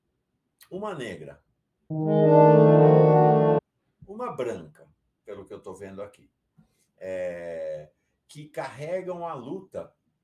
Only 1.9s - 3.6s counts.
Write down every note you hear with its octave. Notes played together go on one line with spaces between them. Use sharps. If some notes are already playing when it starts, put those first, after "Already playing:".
Already playing: D#3
G#3
D4
A3
F3
F#4
D4
A3
F3